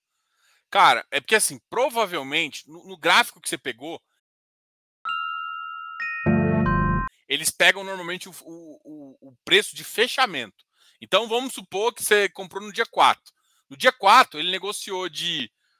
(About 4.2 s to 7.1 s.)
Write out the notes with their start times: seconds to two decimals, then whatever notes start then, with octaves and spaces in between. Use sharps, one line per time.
5.05 E6 F6 F7
6.00 A#6 D#7
6.26 D2 G2 F3 A3
6.66 E1 C6 G6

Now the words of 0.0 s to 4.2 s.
Cara, é porque assim, provavelmente, no, no gráfico que você pegou,